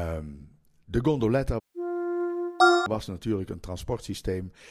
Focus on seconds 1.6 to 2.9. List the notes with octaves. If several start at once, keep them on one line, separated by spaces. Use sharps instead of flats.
F4
F4 F#5 D6 F6